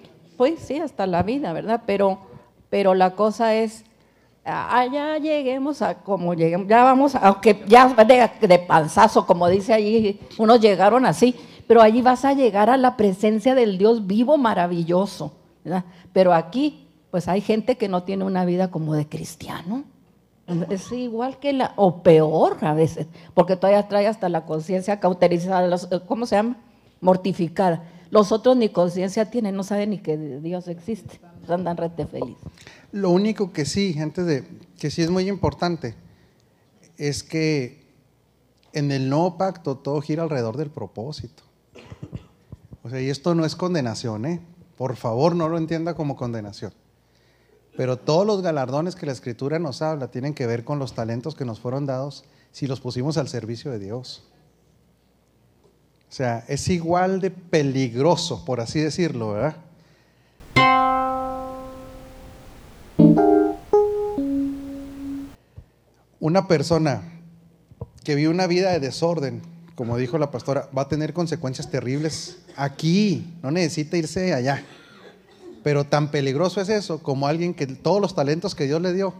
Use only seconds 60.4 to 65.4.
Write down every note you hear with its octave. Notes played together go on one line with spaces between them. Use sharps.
C4 C5 F#5 C6
E3 A3 D4 D#4
D#4 G4 G#4 F5 G5
G#4
C#4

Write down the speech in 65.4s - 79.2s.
Una persona que vive una vida de desorden, como dijo la pastora, va a tener consecuencias terribles aquí, no necesita irse allá. Pero tan peligroso es eso como alguien que todos los talentos que Dios le dio